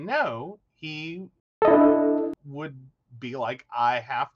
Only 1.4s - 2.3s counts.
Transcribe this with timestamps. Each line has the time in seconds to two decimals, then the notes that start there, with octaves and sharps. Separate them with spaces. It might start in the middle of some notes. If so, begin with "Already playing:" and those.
1.62 A4
1.65 D#5
1.68 E4
1.71 D4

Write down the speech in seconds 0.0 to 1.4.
no, he